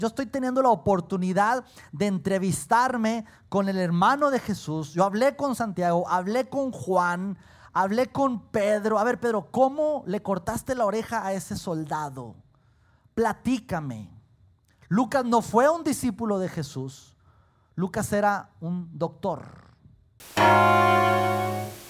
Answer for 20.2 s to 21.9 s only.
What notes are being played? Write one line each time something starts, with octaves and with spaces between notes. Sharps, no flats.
G#2 F4 F#4 C#5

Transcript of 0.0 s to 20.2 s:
yo estoy teniendo la oportunidad de entrevistarme con el hermano de Jesús. Yo hablé con Santiago, hablé con Juan, hablé con Pedro. A ver, Pedro, ¿cómo le cortaste la oreja a ese soldado? Platícame. Lucas no fue un discípulo de Jesús. Lucas era un doctor.